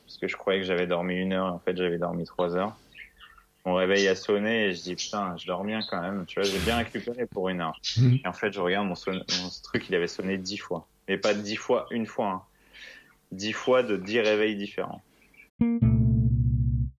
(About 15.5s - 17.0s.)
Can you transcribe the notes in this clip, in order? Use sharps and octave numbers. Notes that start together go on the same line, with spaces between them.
A#3
C2 A#2 A3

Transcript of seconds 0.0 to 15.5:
Parce que je croyais que j'avais dormi une heure. En fait, j'avais dormi trois heures mon réveil a sonné et je dis putain, je dors bien quand même. Tu vois, j'ai bien récupéré pour une heure. Mhm. Et en fait, je regarde mon, truc, il avait sonné dix fois. Mais pas dix fois, une fois. Hein. Dix fois de dix réveils différents.